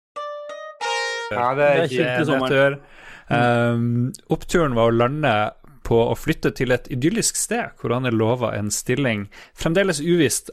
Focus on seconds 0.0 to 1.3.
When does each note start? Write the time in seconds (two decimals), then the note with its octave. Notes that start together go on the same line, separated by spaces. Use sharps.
0.16 D5
0.49 D#5
0.81 G#4 A#4 C5